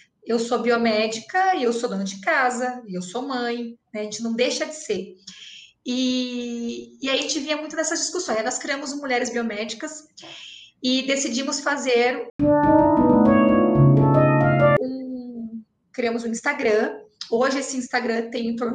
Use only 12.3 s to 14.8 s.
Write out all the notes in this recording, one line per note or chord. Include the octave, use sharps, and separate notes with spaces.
D4
D#4
E4
B3
A3
C#5
F4
C#3
A4
D#5
F5
D5